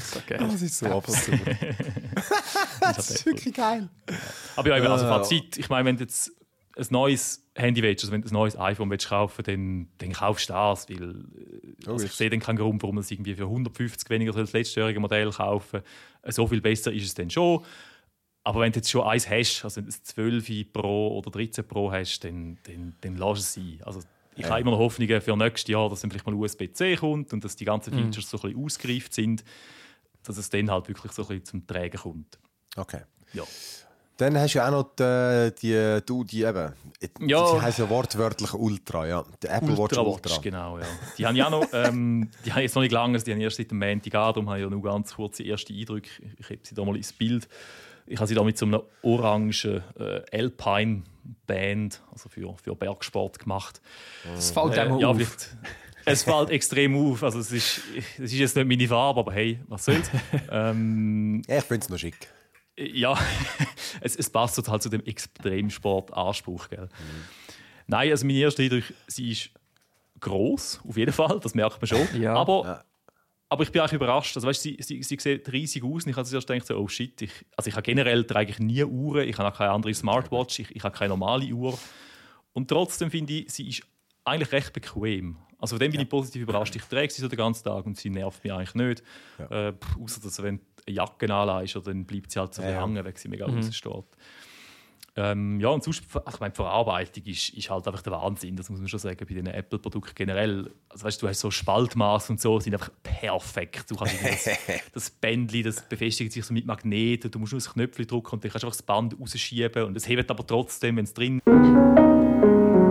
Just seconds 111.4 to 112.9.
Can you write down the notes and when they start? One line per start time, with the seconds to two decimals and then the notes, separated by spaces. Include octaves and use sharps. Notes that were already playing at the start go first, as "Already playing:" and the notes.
111.47 A#3
111.52 D#2 C#3 B3
111.75 C#4
111.97 D#4
112.43 G#3
112.74 F#3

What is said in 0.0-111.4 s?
Geil. Das ist so absolut. das ist halt geil. Aber ja, also. Fazit, ich meine, wenn du jetzt ein neues Handy willst, also wenn du ein neues iPhone willst kaufen dann, dann kaufst du das, weil äh, also ich sehe dann keinen Grund, warum man es irgendwie für 150 weniger als das letztjährige Modell kaufen So viel besser ist es dann schon. Aber wenn du jetzt schon eins hast, also ein 12 Pro oder 13 Pro hast, dann, dann, dann lass es sein. Also ich habe immer noch Hoffnungen für nächstes Jahr, dass dann vielleicht mal USB-C kommt und dass die ganzen Features so ein bisschen ausgereift sind, dass es dann halt wirklich so ein bisschen zum Tragen kommt. Okay. Ja. Dann hast du ja auch noch die, die, du, die eben, die Ja. heisst ja wortwörtlich Ultra, ja. Der Apple Watch Ultra Ultra. Watch, genau, ja. Die haben ja noch, ähm, die haben jetzt noch nicht lange, die haben erst seit dem Montag an, darum habe ich ja nur ganz kurze erste Eindrücke. Ich, habe sie da mal ins Bild. Ich habe sie da mit so einem orangen äh, Alpine Band, also für, für Bergsport gemacht. Es fällt Äh, einem ja, auf. Es fällt extrem auf. Also es ist, es ist jetzt nicht meine Farbe, aber hey, was soll's. ähm, Ja, ich finde es noch schick. ja, es, es passt so halt zu dem Extremsport-Anspruch. Gell? Nein, also mein erster Eindruck, sie ist groß, auf jeden Fall, das merkt man schon. Ja. aber, Ja. Aber ich bin auch überrascht. Also, weißt, sie, sie, sie sieht riesig aus und ich habe zuerst gedacht, so, oh shit, ich, also ich habe generell trage ich nie Uhren, ich habe auch keine andere Smartwatch, ich, ich habe keine normale Uhr. Und trotzdem finde ich, sie ist eigentlich recht bequem. Also von dem bin ich positiv überrascht. Ich trage sie so den ganzen Tag und sie nervt mich eigentlich nicht. Äh, pff, außer dass wenn eine Jacke oder dann bleibt sie halt so Ja. hängen, weil sie mega raussteht. Ähm, ja, und sonst, also ich meine, die Verarbeitung ist, ist halt einfach der Wahnsinn, das muss man schon sagen, bei den Apple-Produkten generell. Also weißt du, du hast so Spaltmaß und so, sind einfach perfekt. Du kannst das, das Bändchen, das befestigt sich so mit Magneten, du musst nur das Knöpfchen drücken und dann kannst du einfach das Band rausschieben und es hebt aber trotzdem, wenn es drin